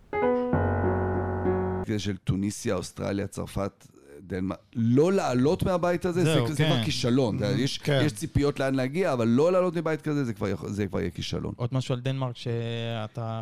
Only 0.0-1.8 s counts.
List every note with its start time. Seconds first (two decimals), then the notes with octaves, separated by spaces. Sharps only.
0.13 G#4
0.22 B3 B4
0.53 F#1
0.84 F#3
1.14 F#3
1.45 F#3